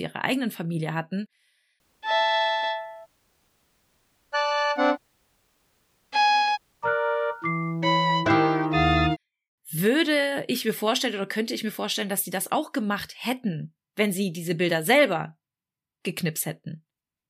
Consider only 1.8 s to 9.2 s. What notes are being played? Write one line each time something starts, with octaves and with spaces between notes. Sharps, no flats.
E5 A5
D5 A5 F#6
C4 D4 F#5
G#5
A#4 D5 A#5 F6 F#6
E3 D6 C7
E4 C#5 B5 C#7
D#3 E4 G4 F#6 G6 C7
D#2 G#4 F5 F#5 D#6 A6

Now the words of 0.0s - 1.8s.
ihrer eigenen Familie hatten,